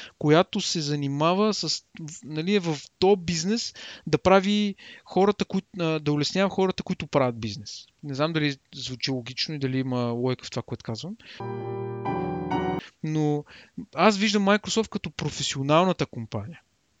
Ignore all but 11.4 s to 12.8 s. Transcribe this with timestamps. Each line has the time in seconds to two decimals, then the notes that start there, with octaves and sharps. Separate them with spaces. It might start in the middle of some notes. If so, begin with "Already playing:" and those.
Already playing: A#2 G3 G5 B5
11.60 A#2 G3
12.05 E2 D3 F#3 G5 B5
12.51 E2 D3 F#3 F#5 A#5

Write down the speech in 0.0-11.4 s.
която се занимава с, нали, е в то бизнес да прави хората, които, да улеснява хората, които правят бизнес. Не знам дали звучи логично и дали има лойка в това, което казвам,